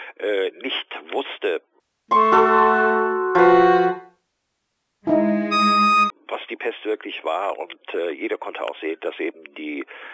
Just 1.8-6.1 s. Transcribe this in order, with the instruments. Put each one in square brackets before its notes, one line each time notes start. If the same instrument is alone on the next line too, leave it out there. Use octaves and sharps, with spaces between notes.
[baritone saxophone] A3 [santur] C6 C#6
[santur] F#4 A4
[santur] F3 B4 [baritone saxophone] F#4
[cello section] G#3 [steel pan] D#4 E4
[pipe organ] D#6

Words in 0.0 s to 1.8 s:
äh, nicht wusste,